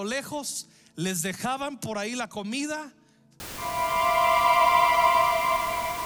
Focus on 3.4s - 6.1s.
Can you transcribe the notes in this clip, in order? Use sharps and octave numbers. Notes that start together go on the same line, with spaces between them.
E5 F5 B5 C6 D6